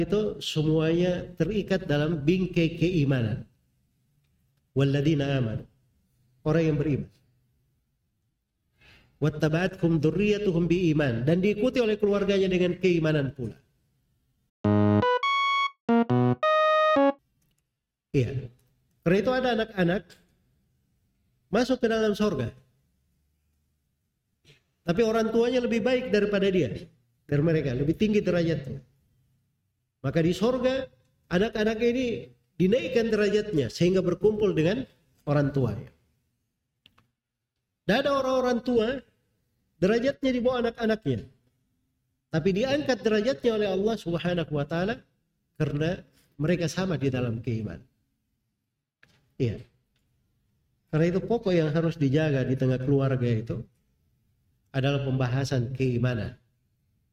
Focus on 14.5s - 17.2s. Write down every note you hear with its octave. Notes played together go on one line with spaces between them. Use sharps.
G#2
B4
C#6
A#3
B2
D#5
C#4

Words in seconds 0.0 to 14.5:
itu semuanya terikat dalam bingkai keimanan. Walladina aman. Orang yang beriman. Wattaba'atkum dzurriyyatuhum iman dan diikuti oleh keluarganya dengan keimanan pula.